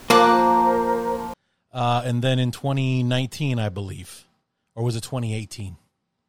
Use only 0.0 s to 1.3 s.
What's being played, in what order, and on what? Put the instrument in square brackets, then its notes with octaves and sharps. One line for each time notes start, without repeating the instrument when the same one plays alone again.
[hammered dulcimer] F3 [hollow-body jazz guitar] A#3 [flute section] A#4 C5 A#5 [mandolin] D6 F#6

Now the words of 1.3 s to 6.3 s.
uh, and then in 2019, I believe, or was it 2018?